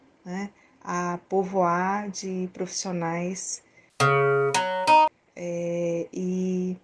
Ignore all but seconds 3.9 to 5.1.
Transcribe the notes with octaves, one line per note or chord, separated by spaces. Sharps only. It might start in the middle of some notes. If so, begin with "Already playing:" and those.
C#3
F#3
D#4